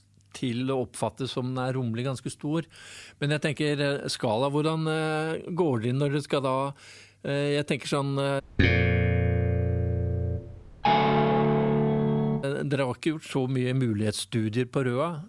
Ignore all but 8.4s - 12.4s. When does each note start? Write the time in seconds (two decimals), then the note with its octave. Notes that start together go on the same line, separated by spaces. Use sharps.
8.59 F2 A#2
10.85 D3 F#3 A3 G#5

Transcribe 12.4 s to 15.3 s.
Dere har ikke gjort så mye mulighetsstudier på Røa